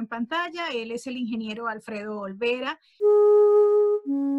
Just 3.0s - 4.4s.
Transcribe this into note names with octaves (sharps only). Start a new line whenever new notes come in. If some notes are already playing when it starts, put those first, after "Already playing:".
G#4
C#4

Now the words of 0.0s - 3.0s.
en pantalla. Él es el ingeniero Alfredo Olvera.